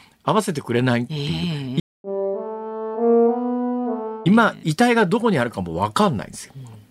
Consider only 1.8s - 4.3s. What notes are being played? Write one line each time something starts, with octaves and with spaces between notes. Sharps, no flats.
G3
A3
A#3
B3
A3